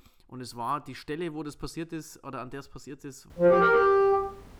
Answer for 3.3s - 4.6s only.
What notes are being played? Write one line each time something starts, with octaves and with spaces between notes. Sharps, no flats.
F3
G4
A#4
G4